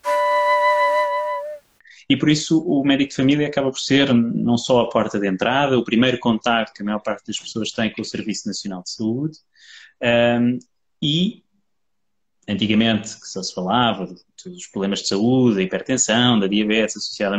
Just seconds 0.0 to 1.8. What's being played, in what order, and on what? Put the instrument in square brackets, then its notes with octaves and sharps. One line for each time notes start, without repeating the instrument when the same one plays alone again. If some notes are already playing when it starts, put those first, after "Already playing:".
[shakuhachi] D5 [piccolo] B5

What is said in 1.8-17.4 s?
E por isso o médico de família acaba por ser não só a porta de entrada, o primeiro contato que a maior parte das pessoas tem com o Serviço Nacional de Saúde, um, e antigamente que só se falava dos problemas de saúde, da hipertensão, da diabetes associada ao